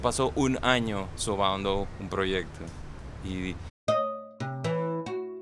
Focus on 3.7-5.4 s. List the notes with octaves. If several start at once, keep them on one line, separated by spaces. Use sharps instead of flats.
D#5
C3
E3
F#4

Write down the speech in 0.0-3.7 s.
paso un año sobando un proyecto y